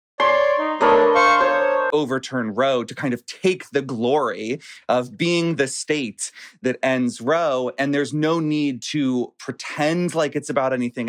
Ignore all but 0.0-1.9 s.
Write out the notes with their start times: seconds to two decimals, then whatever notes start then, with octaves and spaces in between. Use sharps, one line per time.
0.20 C#5 D5 C6
0.58 D#4
0.81 A3 D4 A#4 B4 C#5 D#5
1.15 C5 F5 C#6
1.41 C5 C#5